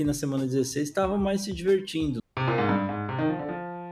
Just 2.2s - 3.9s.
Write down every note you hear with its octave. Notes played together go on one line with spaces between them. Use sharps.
C3
A#2
G#2
G2
G#2
C3
D#3
F3
D3
F3